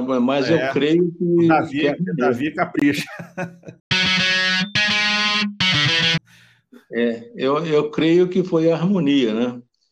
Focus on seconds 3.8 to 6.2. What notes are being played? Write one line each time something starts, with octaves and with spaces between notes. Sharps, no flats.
F#3
F#3
F#3
G#3
G#3
F#3
D3
E3
E3